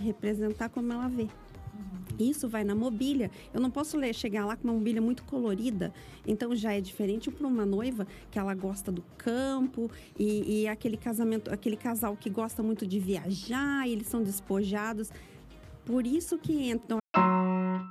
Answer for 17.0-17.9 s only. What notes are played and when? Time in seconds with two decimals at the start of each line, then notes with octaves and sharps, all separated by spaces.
17.14 F#3 A#5 C6 E6 E7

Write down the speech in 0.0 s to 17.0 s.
representar como ela vê. Isso vai na mobília. Eu não posso ler, chegar lá com uma mobília muito colorida. Então já é diferente para uma noiva que ela gosta do campo e, e aquele casamento, aquele casal que gosta muito de viajar, eles são despojados. Por isso que então,